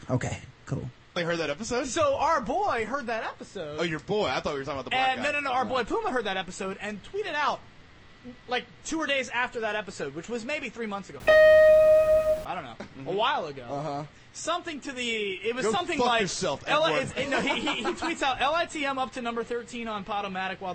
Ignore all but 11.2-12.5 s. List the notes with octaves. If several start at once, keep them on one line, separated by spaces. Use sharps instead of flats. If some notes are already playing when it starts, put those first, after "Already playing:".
D#5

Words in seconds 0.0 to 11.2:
Okay, cool. they heard that episode. So our boy heard that episode. Oh, your boy. I thought we were talking about the black And guy. no, no, no. Our boy Puma heard that episode and tweeted out like two or days after that episode, which was maybe three months ago.